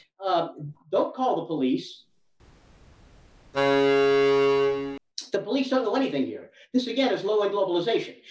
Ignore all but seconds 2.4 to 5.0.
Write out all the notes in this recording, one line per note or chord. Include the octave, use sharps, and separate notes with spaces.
C#3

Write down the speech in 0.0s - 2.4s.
uh, don't call the police.